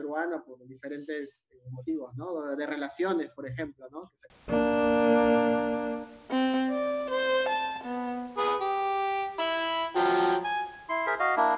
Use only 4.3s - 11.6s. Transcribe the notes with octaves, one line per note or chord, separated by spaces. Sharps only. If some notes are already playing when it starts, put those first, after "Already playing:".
A#3 D4
C4
D5
C5
A5
B3
G#4 B4
G4
E4 B5
F3 F#3 G5
G#5
E4 C6
G#4 A#4 C5 E5
F#4 D#5 F5
A#3 D4 E4